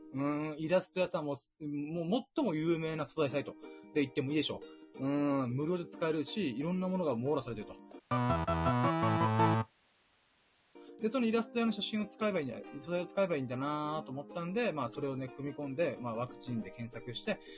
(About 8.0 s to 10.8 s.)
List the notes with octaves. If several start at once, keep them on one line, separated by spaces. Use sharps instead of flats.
B2 D5
E2 E5
E2 E5
B2 E5
E3 C#5
A2 C#5
A2 B4
E3 A4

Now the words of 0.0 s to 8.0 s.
うーん、イラスト屋さんも、もう最も有名な素材サイトで言ってもいいでしょう。うーん、無料で使えるし、いろんなものが網羅されてると。